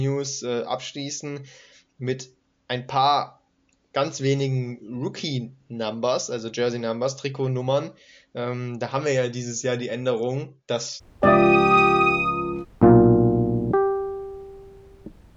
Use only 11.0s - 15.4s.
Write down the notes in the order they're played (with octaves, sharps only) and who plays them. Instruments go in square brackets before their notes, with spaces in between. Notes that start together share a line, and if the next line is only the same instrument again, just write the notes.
[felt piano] C#2 F3 [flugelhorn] G4 [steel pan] D5 E5 [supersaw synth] D#6
[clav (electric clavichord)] B1 A#2 F4
G4